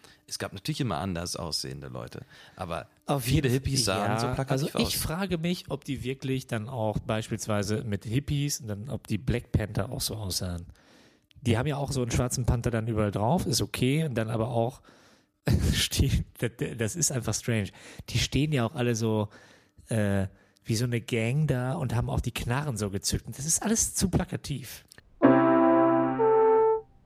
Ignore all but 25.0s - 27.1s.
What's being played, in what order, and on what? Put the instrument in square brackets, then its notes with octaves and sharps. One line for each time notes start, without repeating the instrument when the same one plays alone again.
[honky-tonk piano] C3 C4 C#4 [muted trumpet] E4
[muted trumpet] A4